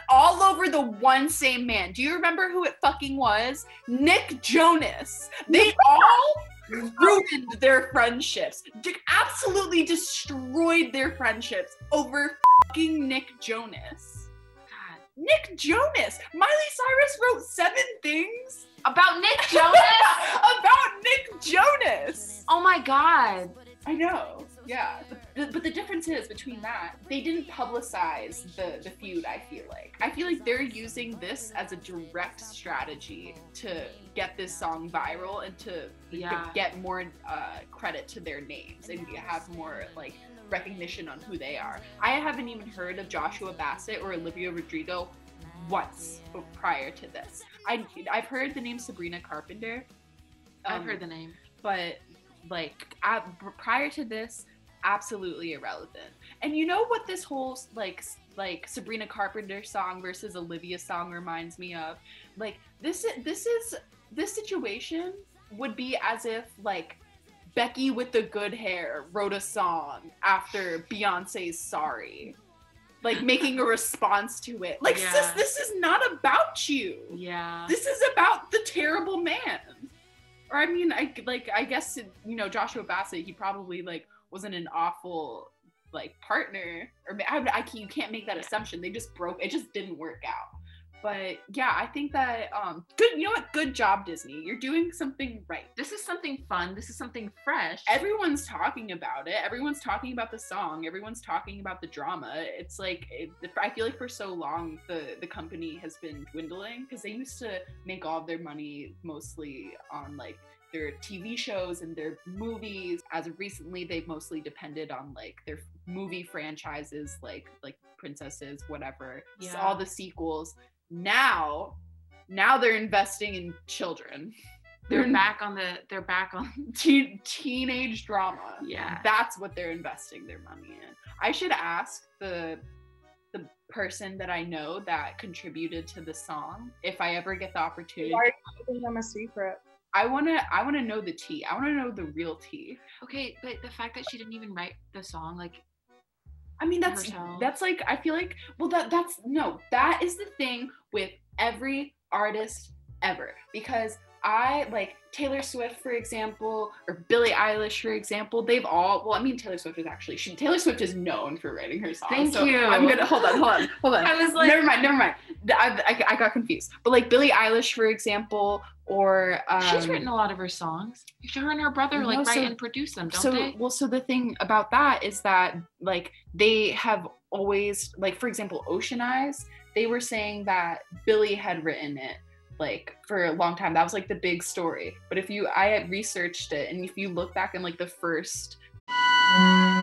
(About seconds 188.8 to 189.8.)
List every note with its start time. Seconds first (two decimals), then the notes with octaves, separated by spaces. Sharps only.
188.92 B5 F#6
189.31 F#3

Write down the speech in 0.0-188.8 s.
All over the one same man. Do you remember who it fucking was? Nick Jonas. They all ruined their friendships. Absolutely destroyed their friendships over fucking Nick Jonas. Nick Jonas. Miley Cyrus wrote seven things About Nick Jonas? about Nick Jonas. oh my god. I know. Yeah. But, but the difference is between that, they didn't publicize the, the feud, I feel like. I feel like they're using this as a direct strategy to get this song viral and to Yeah. get more uh, credit to their names and have more like recognition on who they are. I haven't even heard of Joshua Bassett or Olivia Rodrigo once prior to this. I, I've heard the name Sabrina Carpenter. I've um, heard the name. but like at, prior to this absolutely irrelevant and you know what this whole like like sabrina carpenter song versus olivia song reminds me of like this i- this is this situation would be as if like becky with the good hair wrote a song after beyonce's sorry. Like making a response to it. Like sis this is not about you. Yeah. this is about the terrible man. Or i mean i like i guess you know joshua bassett he probably like wasn't an awful like partner. Or I, I you can't make that assumption. They just broke it just didn't work out but yeah, I think that um good you know what? Good job, Disney. You're doing something right. This is something fun. This is something fresh. Everyone's talking about it. Everyone's talking about the song. Everyone's talking about the drama. It's like it, I feel like for so long the the company has been dwindling because they used to make all of their money mostly on like their TV shows and their movies. As of recently, they've mostly depended on like their movie franchises, like like princesses, whatever. Yeah. all the sequels. Now, now they're investing in children. they're hmm. back on the. They're back on. Teen, teenage drama. Yeah. That's what they're investing their money in. I should ask the the person that I know that contributed to the song if I ever get the opportunity. Why are you keeping them a secret? I want to I want to know the tea. I want to know the real tea. Okay, but the fact that she didn't even write the song, like, I mean that's Herself. that's like I feel like well that that's no that is the thing with every artist ever because I like Taylor Swift for example or Billie Eilish for example they've all well I mean Taylor Swift is actually she Taylor Swift is known for writing her songs Thank so you. I'm gonna hold on hold on hold on I was like, never mind never mind I, I, I got confused but like Billie Eilish for example or um, she's written a lot of her songs. Her and her brother like No, write and produce them, don't so they? well so the thing about that is that like they have always like for example ocean eyes they were saying that billie had written it like for a long time that was like the big story but if you i had researched it and if you look back in like the first